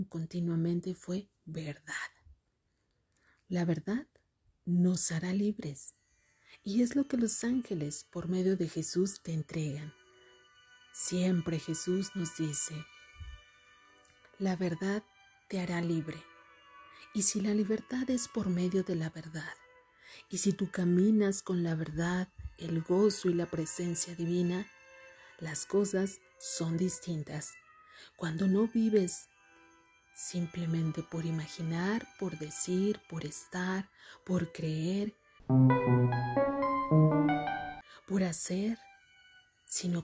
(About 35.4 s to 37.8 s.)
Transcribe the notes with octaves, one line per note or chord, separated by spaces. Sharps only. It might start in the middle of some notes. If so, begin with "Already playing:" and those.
C3
B4
B2
G#5
C#4
C6
D#3
D4
F#5
G5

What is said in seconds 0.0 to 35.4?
continuamente fue verdad. La verdad nos hará libres y es lo que los ángeles por medio de Jesús te entregan. Siempre Jesús nos dice, la verdad te hará libre. Y si la libertad es por medio de la verdad, y si tú caminas con la verdad, el gozo y la presencia divina, las cosas son distintas. Cuando no vives simplemente por imaginar, por decir, por estar, por creer,